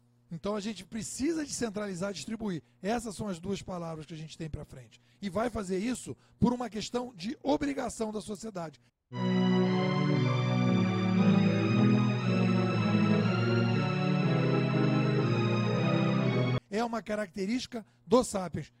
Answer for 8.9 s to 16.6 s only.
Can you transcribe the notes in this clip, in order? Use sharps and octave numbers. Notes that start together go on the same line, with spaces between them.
B2 F#3 B5
D3 F#3 C6
B2 F#3 D6
A2 F#3
A2 E3 G3 D#6
B2 G#3 D#6
A#2 F#3 E6
A2 E3 G#3 E6
A#2 F#3 F6
D3 F#3 E6
C3 E3 G#3
C3 D#3 G#3 E6
A#2 F3 G#3 D#6
C3 E3 G3
B2 G#3 C#6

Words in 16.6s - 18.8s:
É uma característica do Sapiens.